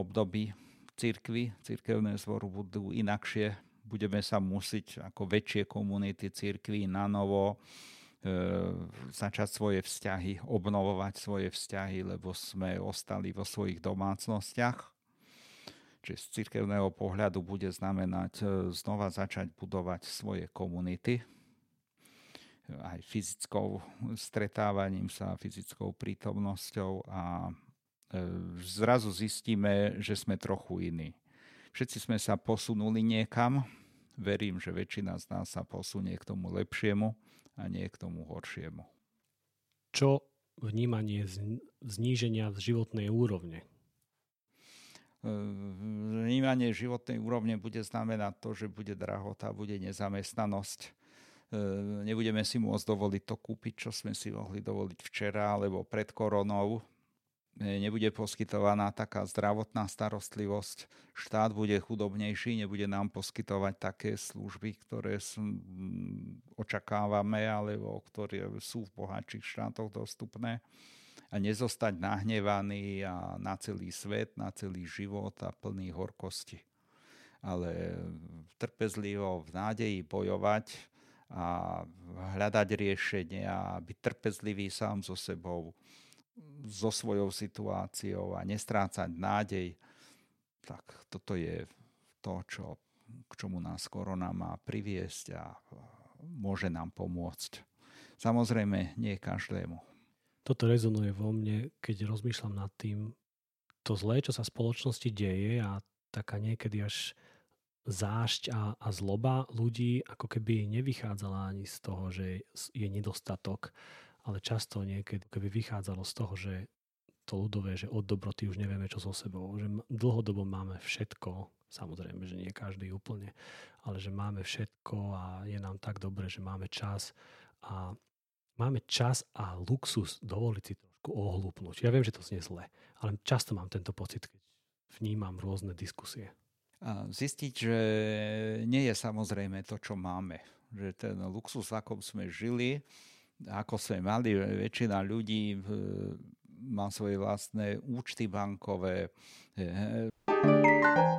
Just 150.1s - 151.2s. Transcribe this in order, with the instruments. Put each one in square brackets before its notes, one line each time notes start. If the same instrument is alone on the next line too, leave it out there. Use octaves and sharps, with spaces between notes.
[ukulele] D#4 A5 [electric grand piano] G4 G#4
[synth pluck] D3 A3 [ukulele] D4 D5
[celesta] A#5 B6 [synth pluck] C7
[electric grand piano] A5 C6 [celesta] F#6 A#6
[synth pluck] E3 [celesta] C5 A#5 [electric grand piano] G5 G#5